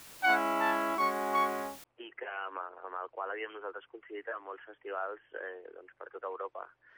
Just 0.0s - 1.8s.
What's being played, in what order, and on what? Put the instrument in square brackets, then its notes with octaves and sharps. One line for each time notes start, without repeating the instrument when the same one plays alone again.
[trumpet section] G#3 C#4 E4 F#5
A5
G#3 C#4 F#4 C#6
C#6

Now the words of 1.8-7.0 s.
I que amb, amb el qual havíem nosaltres coincidit en molts festivals eh, doncs, per tota Europa.